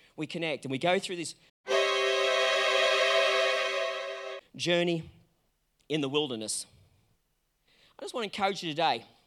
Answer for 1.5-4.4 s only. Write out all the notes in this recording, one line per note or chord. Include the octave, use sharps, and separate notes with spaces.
G4 C5 C#5 D#5 E5